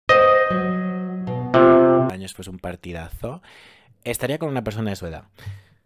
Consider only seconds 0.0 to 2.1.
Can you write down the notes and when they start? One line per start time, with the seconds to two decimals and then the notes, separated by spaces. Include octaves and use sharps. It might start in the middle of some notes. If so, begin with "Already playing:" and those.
0.09 C5 D#5 F#5
0.50 F#3
1.27 B2
1.54 C3 F4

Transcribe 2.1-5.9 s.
años fuese un partidazo, estaría con una persona de su edad.